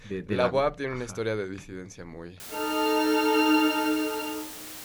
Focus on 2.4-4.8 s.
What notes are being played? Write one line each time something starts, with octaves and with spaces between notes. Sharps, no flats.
D#4 A4 F6